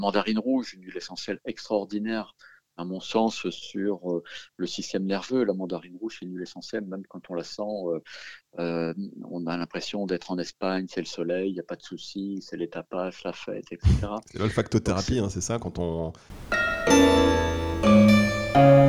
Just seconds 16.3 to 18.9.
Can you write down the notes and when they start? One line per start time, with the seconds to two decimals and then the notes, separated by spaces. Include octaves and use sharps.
16.52 E5 F6 A#6
16.87 E2 C#4 A#4 A5
17.17 E4
17.83 G#2 C#5 D6
18.08 D5
18.55 C#3 C#5 F5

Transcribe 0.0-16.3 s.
mandarine rouge, une huile essentielle extraordinaire à mon sens, sur euh, le système nerveux. La mandarine rouge, c'est une huile essentielle, même quand on la sent, euh, euh, on a l'impression d'être en Espagne, c'est le soleil, il n'y a pas de souci, c'est les tapas, la fête, etc. C'est l'olfactothérapie, hein, c'est ça quand on,